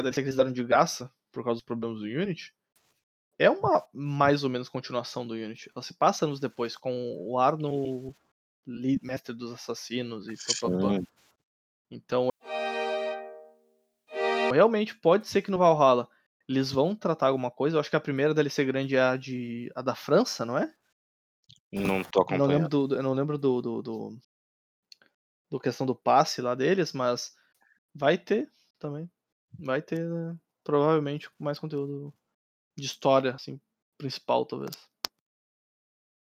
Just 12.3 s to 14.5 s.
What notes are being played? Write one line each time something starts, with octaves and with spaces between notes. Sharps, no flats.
A#3 G4 D#5 G5
A#3 G4 D#5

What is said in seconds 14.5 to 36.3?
realmente, pode ser que no Valhalla eles vão tratar alguma coisa. Eu acho que a primeira DLC grande é a, de, a da França, não é? Não tô Eu não lembro acompanhando. do- eu não lembro do, do, do, do questão do passe lá deles, mas vai ter também. Vai ter, né, provavelmente, mais conteúdo de história, assim, principal, talvez.